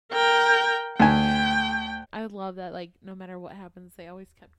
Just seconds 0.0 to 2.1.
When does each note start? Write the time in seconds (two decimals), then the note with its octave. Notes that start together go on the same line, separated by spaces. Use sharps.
0.12 A#4 G5
1.00 D2 G5 G#5